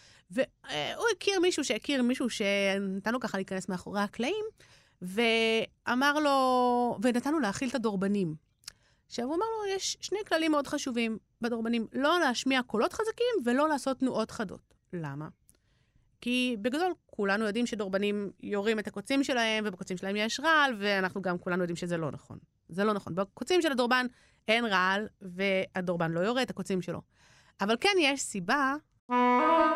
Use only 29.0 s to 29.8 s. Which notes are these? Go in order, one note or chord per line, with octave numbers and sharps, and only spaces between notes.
B3
D#4
E4
D#4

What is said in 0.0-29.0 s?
והוא הכיר מישהו שהכיר מישהו שנתן לו ככה להיכנס מאחורי הקלעים, ואמר לו, ונתנו להאכיל את הדורבנים. עכשיו, הוא אמר לו, יש שני כללים מאוד חשובים בדורבנים, לא להשמיע קולות חזקים ולא לעשות תנועות חדות. למה? כי בגדול, כולנו יודעים שדורבנים יורים את הקוצים שלהם, ובקוצים שלהם יש רעל, ואנחנו גם כולנו יודעים שזה לא נכון. זה לא נכון. בקוצים של הדורבן אין רעל, והדורבן לא יורה את הקוצים שלו. אבל כן יש סיבה